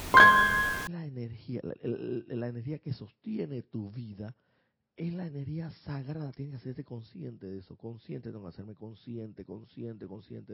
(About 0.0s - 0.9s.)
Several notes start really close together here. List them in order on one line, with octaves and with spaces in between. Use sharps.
C6 G6 G#6